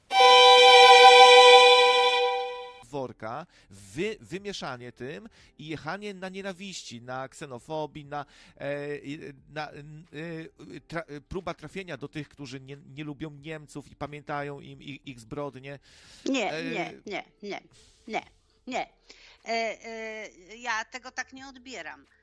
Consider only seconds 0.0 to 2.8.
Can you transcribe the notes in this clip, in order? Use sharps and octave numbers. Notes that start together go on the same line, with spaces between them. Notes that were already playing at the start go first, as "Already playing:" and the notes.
B4 G5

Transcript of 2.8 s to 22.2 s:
worka, wy, wymieszanie tym i jechanie na nienawiści, na ksenofobii, na, yy, na tra, próba trafienia do tych, którzy nie, nie lubią Niemców i pamiętają im ich, ich zbrodnie. Nie, nie, nie, nie, nie. Nie. E, e, ja tego tak nie odbieram.